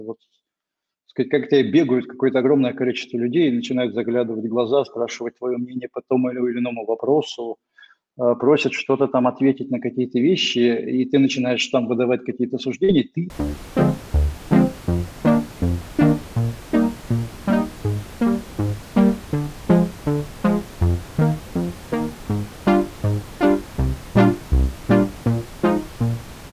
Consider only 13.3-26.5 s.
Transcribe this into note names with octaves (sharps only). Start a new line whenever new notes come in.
D2
D3 F3 G#3 C4
D2
D3 F3 G#3 C4
F2
D#3 A#3 D4
F2
D#3 A#3 D4
A#2
G3 A#3 D#4
A#2
G3 A#3 D#4
G#2
G3 A#3
G#2
G3 A#3
D3
F3 G#3
D3
F3 G#3
F2
D#3 A#3
F2
D#3 A#3
G#2
G3 D4 F4
G#2
G3 D4 F4
C2
A#2 G3 D4 F4
C2
A#2 G3 D4 F4
A#2
F3 G#3 D#4
A#2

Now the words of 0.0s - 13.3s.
вот сказать, как тебе бегают какое-то огромное количество людей и начинают заглядывать в глаза, спрашивать твое мнение по тому или иному вопросу, а, просят что-то там ответить на какие-то вещи, и ты начинаешь там выдавать какие-то суждения, ты